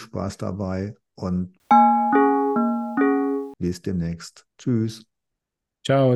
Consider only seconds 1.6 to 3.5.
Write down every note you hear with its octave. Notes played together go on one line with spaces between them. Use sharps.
A#3 G#5
C#4 G#4
A#3
C#4 G#4